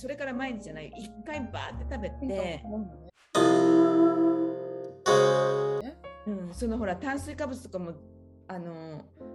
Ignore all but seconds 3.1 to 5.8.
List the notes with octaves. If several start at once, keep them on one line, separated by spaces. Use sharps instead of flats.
C2 F3 E4 D#5
C#3 G#3 F#4 C5